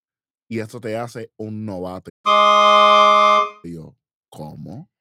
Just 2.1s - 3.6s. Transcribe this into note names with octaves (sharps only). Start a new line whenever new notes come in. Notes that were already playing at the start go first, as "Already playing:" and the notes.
G#3 C6 D6 D#6